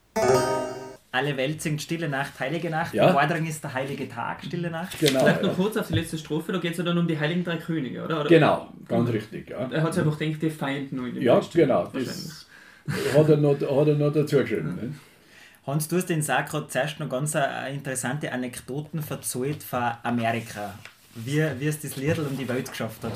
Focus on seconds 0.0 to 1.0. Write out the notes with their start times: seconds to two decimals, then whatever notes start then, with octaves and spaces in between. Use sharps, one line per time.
0.16 A3
0.22 B2
0.28 C3
0.35 D#4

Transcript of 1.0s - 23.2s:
alle Welt singt Stille Nacht, Heilige Nacht. Ja. Vordring ist der Heilige Tag, Stille Nacht. Genau. Vielleicht noch kurz auf die letzte Strophe, da geht es ja dann um die Heiligen Drei Könige, oder? oder genau, ganz richtig. Ja. Er hat sich einfach gedacht, die Feinden nur in den Ja, genau. Das hat er noch, hat er noch dazu geschrieben. Ne? Hans, du hast den Sack gerade zuerst noch ganz interessante Anekdoten verzählt von Amerika wie, wie es das Liedl um die Welt geschafft hat.